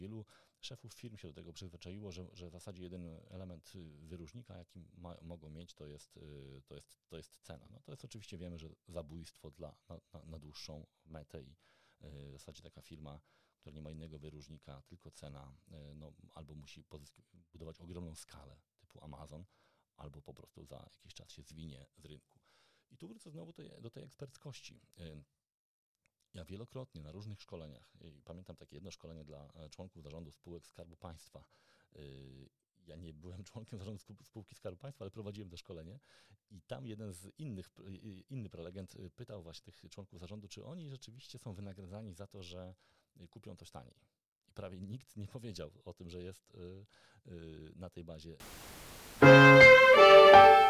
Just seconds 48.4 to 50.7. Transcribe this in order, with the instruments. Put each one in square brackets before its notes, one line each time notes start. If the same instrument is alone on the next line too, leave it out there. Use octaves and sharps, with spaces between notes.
[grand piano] C#3 [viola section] C5
[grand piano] C7
[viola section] G4 A4 D5
[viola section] A4 [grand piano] G5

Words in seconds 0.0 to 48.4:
Wielu szefów firm się do tego przyzwyczaiło, że, że w zasadzie jeden element y, wyróżnika, jaki ma, mogą mieć, to jest, to, jest, to jest cena. No to jest oczywiście, wiemy, że zabójstwo dla, na, na, na dłuższą metę i w zasadzie taka firma która nie ma innego wyróżnika, tylko cena, e, no, albo musi budować ogromną skalę typu Amazon, albo po prostu za jakiś czas się zwinie z rynku. I tu wrócę znowu do tej eksperckości. E, ja wielokrotnie na różnych szkoleniach, pamiętam takie jedno szkolenie dla e, członków zarządu spółek Skarbu Państwa ja nie byłem członkiem zarządu spółki Skarbu Państwa, ale prowadziłem to szkolenie i tam jeden z innych, inny prelegent pytał właśnie tych członków zarządu, czy oni rzeczywiście są wynagradzani za to, że kupią coś taniej. I prawie nikt nie powiedział o tym, że jest y, y, na tej bazie